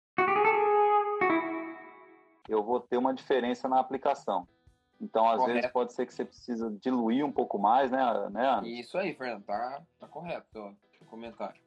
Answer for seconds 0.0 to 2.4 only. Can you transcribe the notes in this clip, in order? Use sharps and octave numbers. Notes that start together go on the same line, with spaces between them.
F#4
G4
G#4
A4
G#4
F#4
E4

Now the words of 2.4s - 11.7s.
Eu vou ter uma diferença na aplicação. Então, às correto. vezes, pode ser que você precisa diluir um pouco mais, né, né Ana? Isso aí, Fernando, tá, tá correto o comentário.